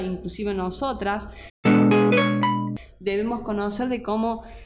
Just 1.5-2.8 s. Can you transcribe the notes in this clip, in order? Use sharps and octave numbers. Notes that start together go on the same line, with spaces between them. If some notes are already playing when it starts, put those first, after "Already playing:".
B2 G#3 B3 D4 A4
G#4
B4
C#5
B5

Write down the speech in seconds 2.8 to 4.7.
debemos conocer de cómo